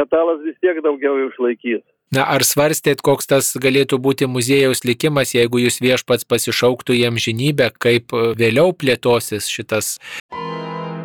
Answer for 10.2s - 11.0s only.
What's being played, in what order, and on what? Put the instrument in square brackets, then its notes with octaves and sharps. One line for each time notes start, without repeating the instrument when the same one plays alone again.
[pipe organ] E3 G#3 C4 [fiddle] F4 A#4 [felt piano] B5 [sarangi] C6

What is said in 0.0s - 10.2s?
metalas vis tiek daugiau išlaikys. Na, ar svarstėt, koks tas galėtų būti muziejaus likimas, jeigu jūs viešpats pasišauktų jam žinybę, kaip e, vėliau plėtosis šitas